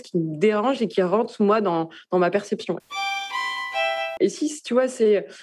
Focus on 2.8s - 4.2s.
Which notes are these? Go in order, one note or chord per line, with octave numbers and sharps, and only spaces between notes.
G5 D6
B5 C6
E5 G5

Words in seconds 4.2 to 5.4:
Et si, tu vois, c'est